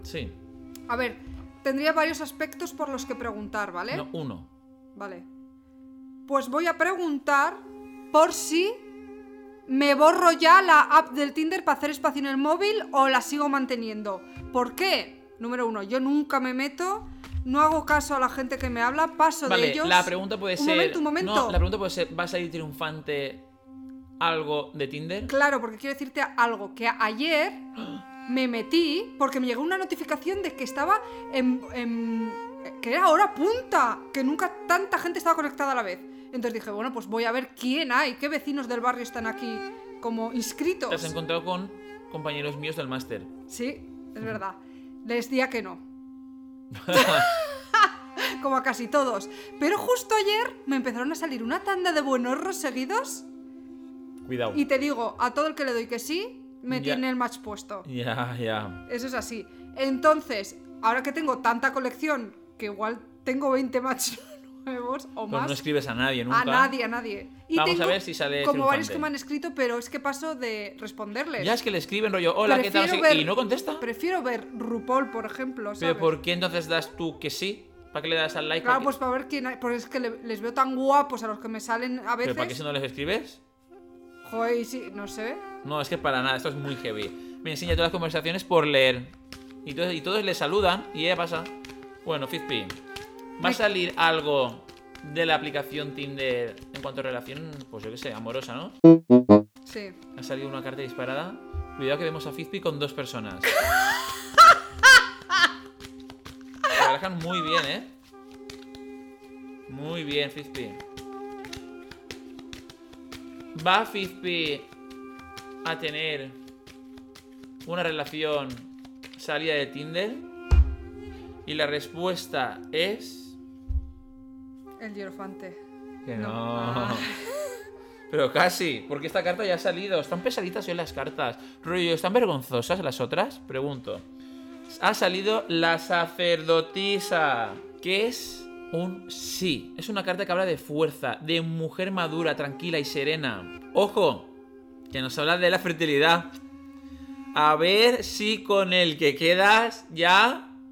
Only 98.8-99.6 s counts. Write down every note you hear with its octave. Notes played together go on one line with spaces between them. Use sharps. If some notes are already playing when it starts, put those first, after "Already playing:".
E3
B2
G#2